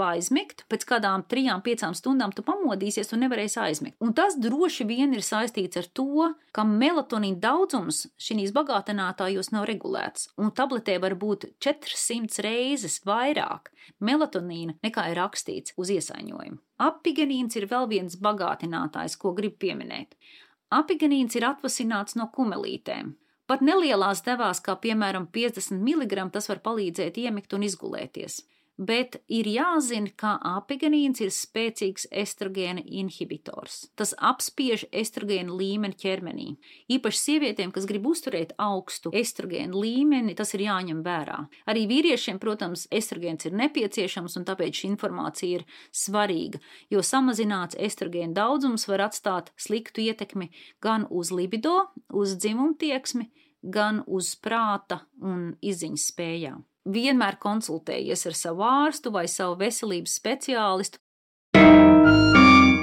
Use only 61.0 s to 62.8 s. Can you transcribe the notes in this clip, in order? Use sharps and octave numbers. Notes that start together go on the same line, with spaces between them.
F2 D#3 G3 E4 E5
G#1 F6
F2 G3 C4 C#5 D6